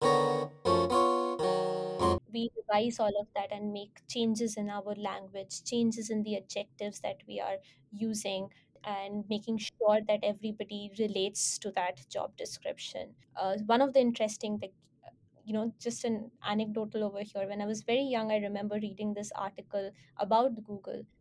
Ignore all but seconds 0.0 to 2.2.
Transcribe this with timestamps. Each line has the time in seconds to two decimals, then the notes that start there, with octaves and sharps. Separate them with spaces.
0.02 D3 D#3 B3 C#5 A#5
0.65 F#2 F3 A3 C#4
0.90 B3 F4 C#5
1.39 D#3 F#3
2.00 F2 G#2 F#3 C6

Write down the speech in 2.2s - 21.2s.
We revise all of that and make changes in our language, changes in the adjectives that we are using and making sure that everybody relates to that job description. Uh, one of the interesting, like, you know, just an anecdotal over here. When I was very young, I remember reading this article about Google,